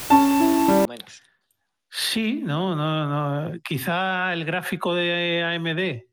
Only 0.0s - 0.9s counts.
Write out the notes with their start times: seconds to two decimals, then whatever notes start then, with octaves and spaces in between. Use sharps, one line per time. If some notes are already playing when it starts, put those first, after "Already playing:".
0.10 C#4 A5
0.40 E4
0.68 G3